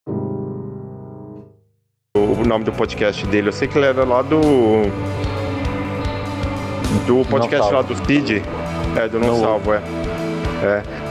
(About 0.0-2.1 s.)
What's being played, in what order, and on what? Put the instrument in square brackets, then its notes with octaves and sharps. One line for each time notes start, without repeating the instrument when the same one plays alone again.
[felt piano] D#2 G#2 C3 D#3 F3 G3